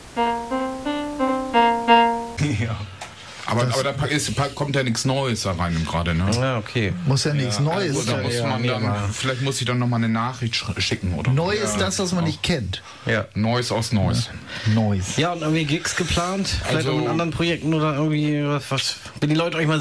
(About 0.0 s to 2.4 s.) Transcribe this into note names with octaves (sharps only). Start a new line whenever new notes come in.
A#3
C4
D4
C4
A#3
A#3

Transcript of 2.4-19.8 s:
Ja. Aber, aber da ist, kommt ja nichts Neues da rein gerade, ne? Ja, okay. Muss ja nichts Neues Also, da sein. muss ja, man dann, vielleicht muss ich dann noch mal eine Nachricht sch- schicken oder Neu ist das, was man nicht kennt. Ja. Neues aus Neues. Neues. Ja, und irgendwie Gigs geplant? Vielleicht Also- auch mit anderen Projekten oder irgendwie was, was, wenn die Leute euch mal